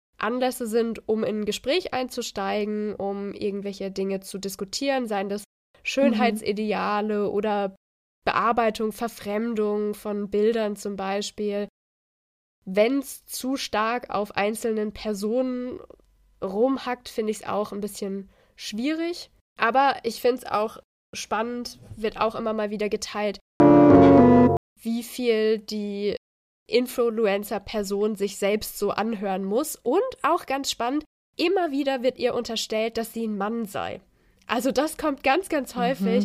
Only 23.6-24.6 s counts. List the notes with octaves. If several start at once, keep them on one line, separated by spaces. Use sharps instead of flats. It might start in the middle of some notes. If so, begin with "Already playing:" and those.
Already playing: C#3 F3 A3 D4 F4
F#2 C#3 F#3 A3 C#4 F4
B3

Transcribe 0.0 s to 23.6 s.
Anlässe sind, um in ein Gespräch einzusteigen, um irgendwelche Dinge zu diskutieren, seien das Schönheitsideale mhm. oder Bearbeitung, Verfremdung von Bildern zum Beispiel. Wenn es zu stark auf einzelnen Personen rumhackt, finde ich es auch ein bisschen schwierig. Aber ich finde es auch spannend, wird auch immer mal wieder geteilt,